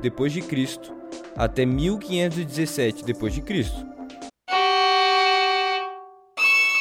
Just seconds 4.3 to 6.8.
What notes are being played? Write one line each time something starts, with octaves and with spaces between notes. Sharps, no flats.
F#4 G4
C#6 E6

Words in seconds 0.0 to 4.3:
d.C. até 1517 d.C.